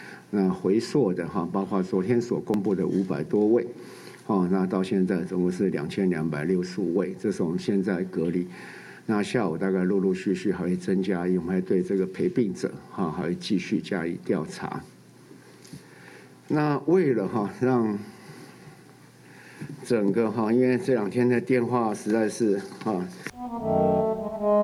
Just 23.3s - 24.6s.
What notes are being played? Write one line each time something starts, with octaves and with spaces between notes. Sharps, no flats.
B3
A#3
F#2 D#3 A3
G#3
A3
G#3